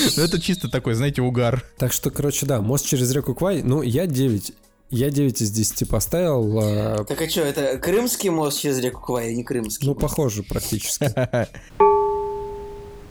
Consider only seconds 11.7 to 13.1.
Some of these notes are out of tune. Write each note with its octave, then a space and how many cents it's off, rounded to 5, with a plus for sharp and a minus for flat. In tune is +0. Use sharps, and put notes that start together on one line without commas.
G#4 -30 A5 -5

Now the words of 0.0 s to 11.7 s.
это чисто такой, знаете, угар. Так что, короче, да, мост через реку Квай, ну, я 9. Я 9 из 10 поставил. а, Так а что, это крымский мост через реку Квай, а не крымский? Ну, мост? похоже практически.